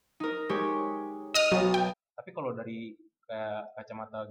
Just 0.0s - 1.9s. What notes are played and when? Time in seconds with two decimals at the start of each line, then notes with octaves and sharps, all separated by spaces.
0.20 D#4 A#4
0.49 G#3 G4 C#5
1.34 D#5 D#6 F6
1.52 B1 F#3 A5
1.74 G5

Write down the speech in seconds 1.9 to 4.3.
Tapi kalau dari kayak kacamata